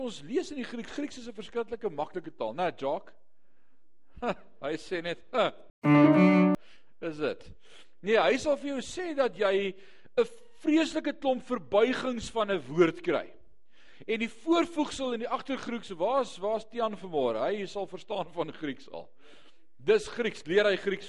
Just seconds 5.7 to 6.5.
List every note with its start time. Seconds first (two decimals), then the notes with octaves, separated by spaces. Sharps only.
5.84 D3 D4
5.95 D4
6.04 D#4
6.14 F#3 D4